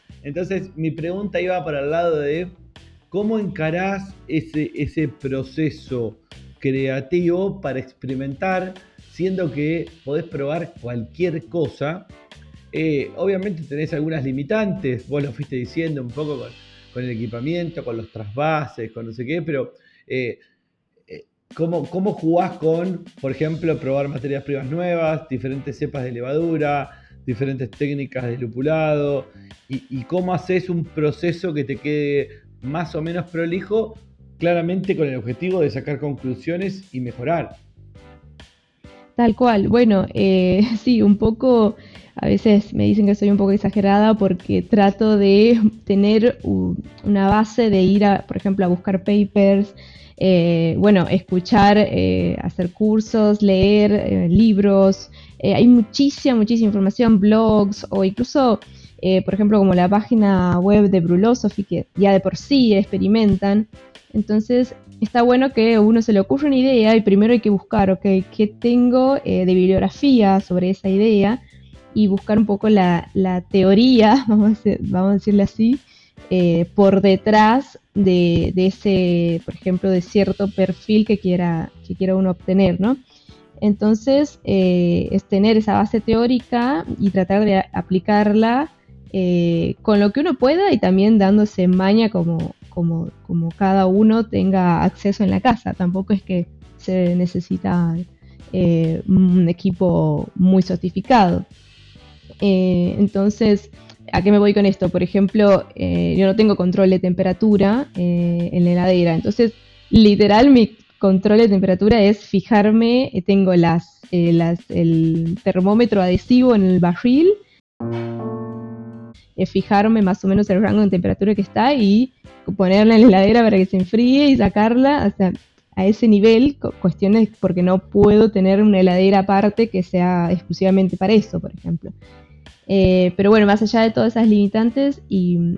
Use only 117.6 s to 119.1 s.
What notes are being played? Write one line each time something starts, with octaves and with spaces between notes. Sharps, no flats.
A#2
A3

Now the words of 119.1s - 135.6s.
fijarme más o menos el rango de temperatura que está y ponerla en la heladera para que se enfríe y sacarla, o a ese nivel, cuestiones porque no puedo tener una heladera aparte que sea exclusivamente para eso, por ejemplo. Eh, pero bueno, más allá de todas esas limitantes, y